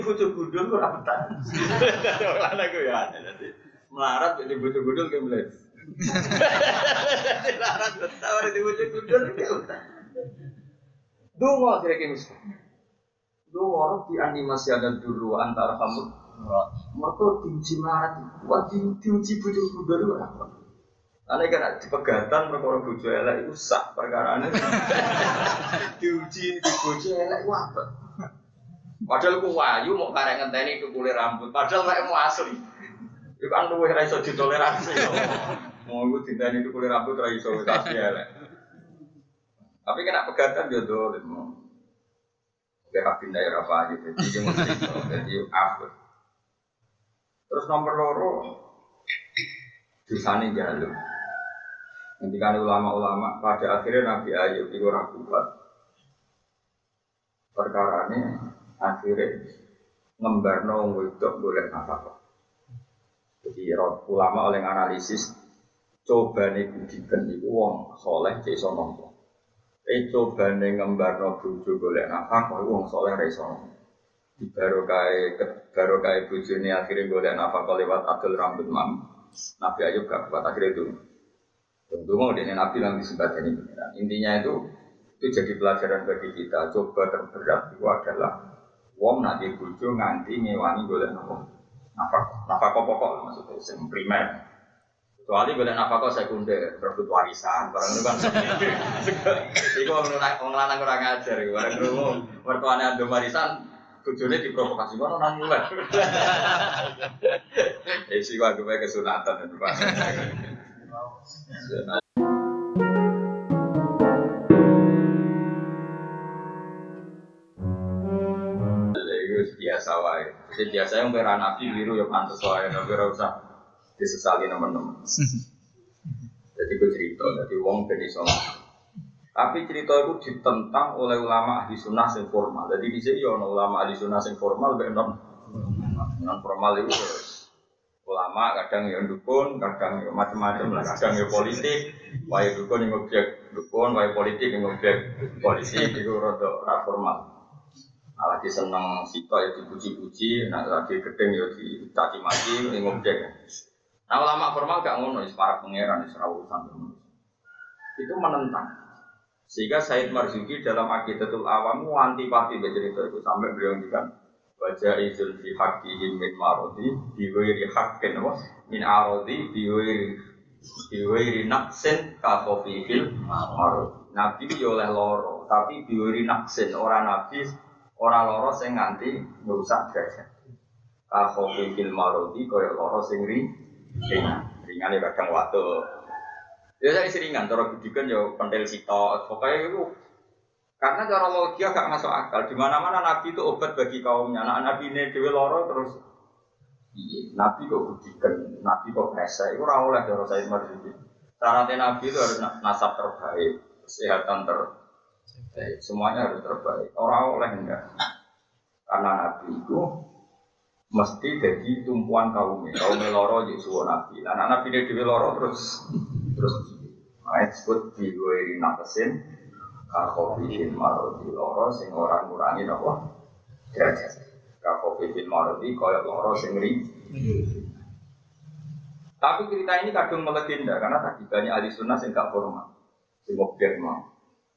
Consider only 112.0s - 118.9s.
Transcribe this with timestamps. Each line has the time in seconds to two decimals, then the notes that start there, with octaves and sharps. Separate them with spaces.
112.17 B3 F4
112.76 F#3 A#4
112.96 G#4
113.50 E3 C#4
113.75 D3 D#4
114.00 A3 C4 C#4 D#4 A4 A#4
114.50 D#3 E3 F#3
117.59 F#2
118.03 G3
118.59 G#2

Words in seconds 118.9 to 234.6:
itu biasa wae. Jadi biasa yang beranapi biru ya pantas wae, tapi ora usah disesali teman-teman. Jadi gue cerita, jadi wong ben iso. Tapi cerita itu ditentang oleh ulama ahli sunnah yang formal. Jadi di sini ya ulama ahli sunnah yang formal, ben non non formal itu ulama kadang ya dukun, kadang ya macam-macam lah, kadang ya politik, wae dukun yang objek dukun, wae politik yang objek politik itu rada formal. Nah, lagi seneng sito ya dipuji-puji, nah lagi gedeng ya dicaci maki, yang objek. Nah ulama formal gak ngono, para pangeran, isra urusan Itu menentang. Sehingga Said Marzuki dalam Aqidatul Awam antipati cerita itu sampai beliau ngendikan baca izin fi haqqihim min marodi biwairi haqqin wa min arodi biwairi biwairi naksin ka fil marodi. Nabi yo oleh loro, tapi biwairi naksin orang nabi orang loro sing nganti merusak derajat. Kahofi fil marodi kaya loro sing ri ringan. Ringan ya kadang waktu. Ya saya seringan, cara budikan ya pentil sitok, pokoknya itu karena cara logika gak masuk akal. Di mana-mana Nabi itu obat bagi kaumnya. Anak Nabi ini dewi loro terus Iya, Nabi kok budikan, Nabi kok rese, itu ora oleh cara saya marzuki. Syaratnya Nabi itu harus nasab terbaik, kesehatan terbaik, semuanya harus terbaik. Orang oleh enggak. Karena Nabi itu mesti jadi tumpuan kaumnya. Kaumnya loro suwo Nabi. Anak Nabi ini dewi loro terus terus Nah, disebut diwiri nakesin Kakofihin marodi loro sing orang ngurangi apa? Derajat. Kakofihin marodi koyok loro sing ri Tapi cerita ini kadung melegenda Karena tadi banyak ahli sunnah sing gak formal Sing objek mau.